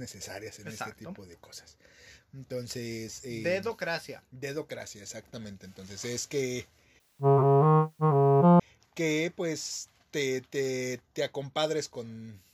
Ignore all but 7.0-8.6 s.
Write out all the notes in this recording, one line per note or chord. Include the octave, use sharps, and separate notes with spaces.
C#3
C3
C#3
D#3
D#3
C#3
F3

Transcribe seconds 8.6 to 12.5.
que pues te, te, te acompadres con,